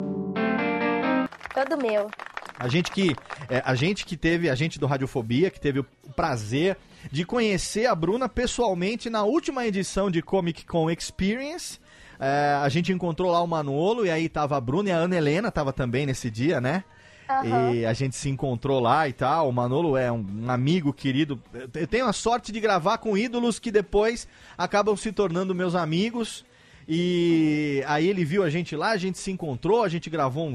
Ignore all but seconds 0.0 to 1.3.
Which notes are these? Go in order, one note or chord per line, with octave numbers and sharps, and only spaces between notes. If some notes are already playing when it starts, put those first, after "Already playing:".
Already playing: F#2 D3 G3
A3 C4
A#3 D4
A#3 D4
C4 D#4